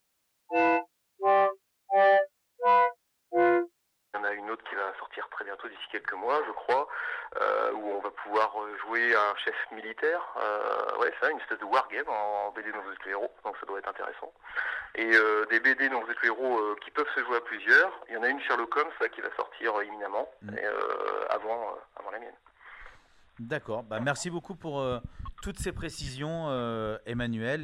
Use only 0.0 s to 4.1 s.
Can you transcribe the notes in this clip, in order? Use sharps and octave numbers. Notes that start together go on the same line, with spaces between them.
E4 B4 F5 A5
G4 D5 G5 C6
G4 D5 G5
B4 F5 B5
F4 B4 F5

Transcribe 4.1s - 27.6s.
en a une autre qui va sortir très bientôt, d'ici quelques mois, je crois, euh, où on va pouvoir jouer un chef militaire. Ouais, ça, une espèce de wargame en, en BD dans The Héros, donc ça doit être intéressant. Et des BD dans The Héros euh, qui peuvent se jouer à plusieurs. Il y en a une Sherlock Holmes, là, qui va sortir imminemment, et, euh, avant, avant la mienne. D'accord. Bah, merci beaucoup pour toutes ces précisions, Emmanuel.